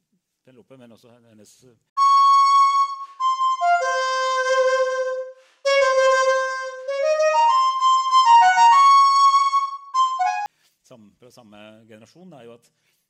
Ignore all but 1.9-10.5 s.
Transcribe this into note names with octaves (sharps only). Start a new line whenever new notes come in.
C#6
C6
C6
F5
C5
C#5
C5
C5
C5
C5
C#5
D#5
D#5
A#5
C6
C6
C6
A#5
F#5
A#5
C#6
C6
F#5
G#5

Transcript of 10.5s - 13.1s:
samme, fra samme generasjon, er jo at